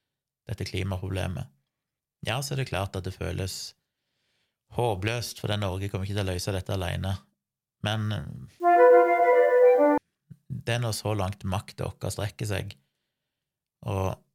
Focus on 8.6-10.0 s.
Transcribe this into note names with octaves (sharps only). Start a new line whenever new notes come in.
F4
B4
F4
F5
B4
D5
B4
G5
D4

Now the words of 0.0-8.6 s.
dette klimaproblemet. Ja, så er det klart at det føles håpløst, for Norge kommer ikke til å løse dette alene. Men